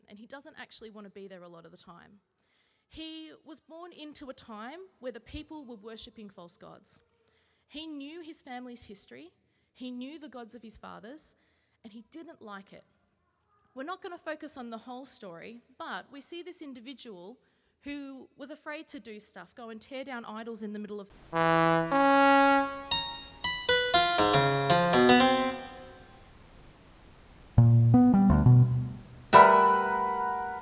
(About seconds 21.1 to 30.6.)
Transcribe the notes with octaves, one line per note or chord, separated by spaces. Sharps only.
E3
C#4
A#5
B5
B4
F4
G#2
C#3
F3
B2
B3
C4
A#2
B3
G3
D2
B2
G3 A3 A#4 B4 E5 F#5